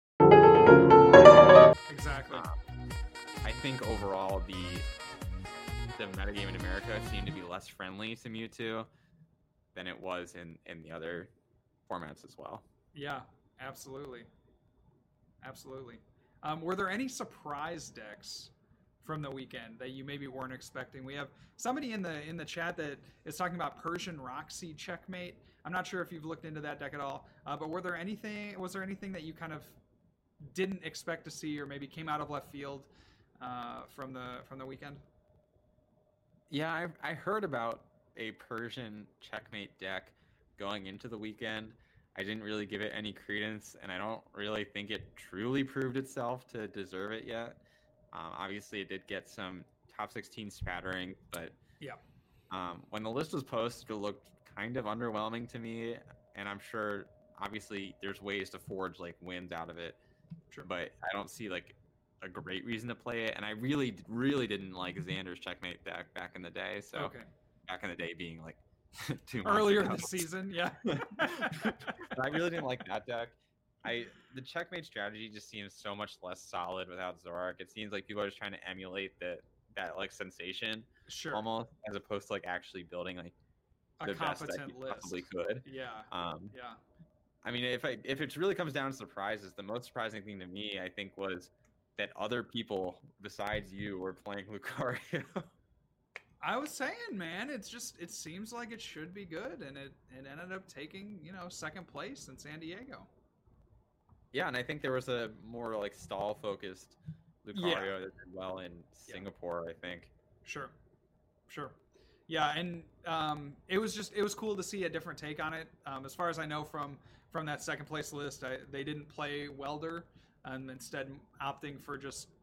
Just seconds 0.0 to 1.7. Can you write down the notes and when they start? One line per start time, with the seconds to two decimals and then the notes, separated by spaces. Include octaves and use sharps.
0.20 F2 D3 G3 A4
0.31 G#4
0.43 A4
0.55 A4
0.66 D2 C#3 F3 A#4
0.90 A4
1.13 D#2 D#3 F#3 C#5
1.25 D5
1.37 D5
1.49 C#5
1.55 D#5